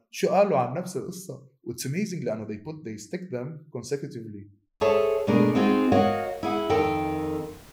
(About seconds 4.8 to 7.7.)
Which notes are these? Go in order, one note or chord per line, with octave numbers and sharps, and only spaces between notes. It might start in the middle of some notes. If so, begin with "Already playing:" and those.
G#4 A4 C5 C#5 E5 A5
B2 A3 D4 G#4 A#4
C4 D#4 F4 F#4 G#4
F#4 A#4 C#5 D#5 F5 F#5
E4 G#4 F#5
F2 D#3 A4 A#4 G5